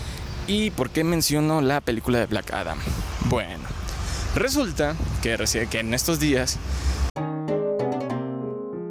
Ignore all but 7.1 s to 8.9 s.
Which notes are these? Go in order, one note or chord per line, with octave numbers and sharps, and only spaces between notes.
D#3 C#4 D#4
G#3 C4 D4
C3 B3 C#4
D4
C#4
C3 A#3 C4
G#3
F3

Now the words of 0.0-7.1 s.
¿Y por qué menciono la película de Black Adam? Bueno, resulta que, que en estos días